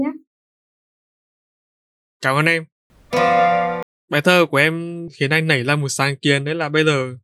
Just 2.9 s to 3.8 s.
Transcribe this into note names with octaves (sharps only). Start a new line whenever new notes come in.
F3 B3 D5 F5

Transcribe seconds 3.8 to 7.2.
Bài thơ của em khiến anh nảy ra một sáng kiến đấy là bây giờ